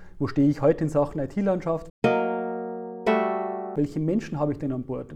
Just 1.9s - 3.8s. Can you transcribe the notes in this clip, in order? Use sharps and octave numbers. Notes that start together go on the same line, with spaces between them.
F#3 A#3 A#4 D#5
G3 A3 F#4 E5